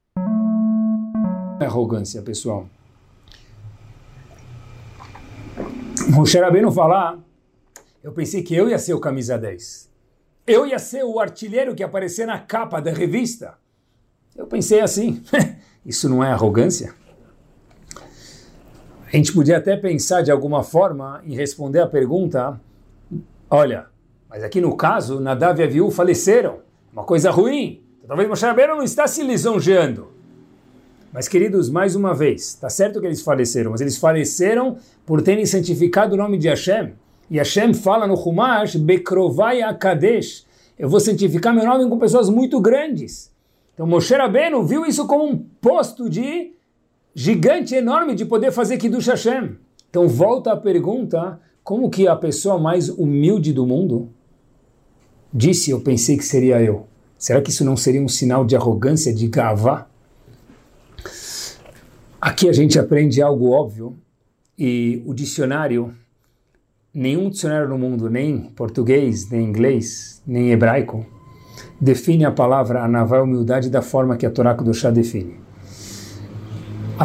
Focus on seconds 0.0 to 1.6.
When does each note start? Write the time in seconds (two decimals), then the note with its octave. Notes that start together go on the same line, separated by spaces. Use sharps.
0.16 F#3
0.27 A3
1.15 A3
1.24 F#3